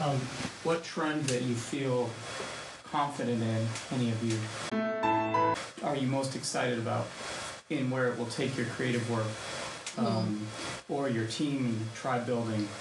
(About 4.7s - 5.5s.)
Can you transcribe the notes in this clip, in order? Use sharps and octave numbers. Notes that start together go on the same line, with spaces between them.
A3
A2 A5
E3 B5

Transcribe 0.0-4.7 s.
Um, what trend that you feel confident in, any of you,